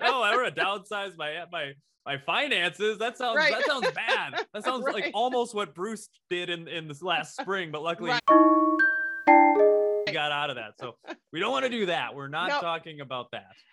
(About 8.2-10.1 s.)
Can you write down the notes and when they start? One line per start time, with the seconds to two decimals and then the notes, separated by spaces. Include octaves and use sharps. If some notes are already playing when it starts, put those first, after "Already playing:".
8.28 D#4 E4 D#5 C#6
8.79 G6
9.27 D4 E4 D5 G5 A5 C7
9.55 G#4 D#5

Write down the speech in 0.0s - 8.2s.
No, I want to downsize my my my finances. That sounds right. that sounds bad. That sounds right. like almost what Bruce did in in this last spring, but luckily right.